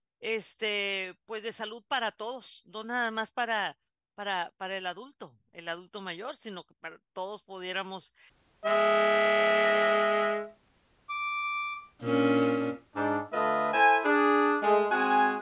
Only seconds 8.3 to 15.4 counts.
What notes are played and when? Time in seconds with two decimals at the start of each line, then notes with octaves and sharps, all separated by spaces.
8.66 G#3 E5
11.09 D6
12.02 A#2 C#4 D4
12.96 G#2 D4
13.33 D3 A3 F4 B4 D#5 E5
13.73 E4 A4 C5 G#5
14.04 D4 G#4
14.62 G#3 A3
14.91 G#3 C4 F#4 G#5